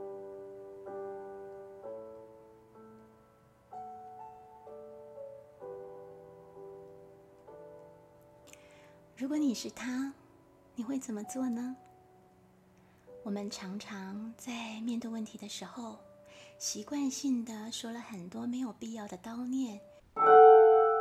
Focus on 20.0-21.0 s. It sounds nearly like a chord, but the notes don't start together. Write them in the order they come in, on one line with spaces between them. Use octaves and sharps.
A4 G4 F#5 F5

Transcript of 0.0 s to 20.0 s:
如果你是他，你会怎么做呢？我们常常在面对问题的时候，习惯性的说了很多没有必要的叨念、